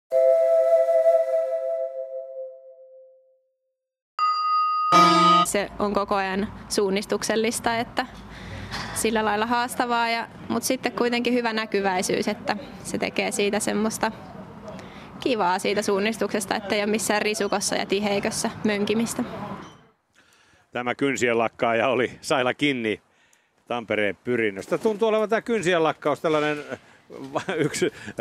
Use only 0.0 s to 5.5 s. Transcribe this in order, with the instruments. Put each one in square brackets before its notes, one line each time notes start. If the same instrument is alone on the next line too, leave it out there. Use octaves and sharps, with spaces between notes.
[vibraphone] C5 [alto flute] E5
[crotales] D#6
[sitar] F3 E4 [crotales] D#6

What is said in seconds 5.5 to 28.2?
se on koko ajan suunnistuksellista, että sillä lailla haastavaa, ja, mutta sitten kuitenkin hyvä näkyväisyys, että se tekee siitä semmoista kivaa siitä suunnistuksesta, että ei ole missään risukossa ja tiheikössä mönkimistä. Tämä kynsien lakkaaja oli Saila Kinni Tampereen pyrinnöstä. Tuntuu olevan tämä kynsien lakkaus tällainen yksi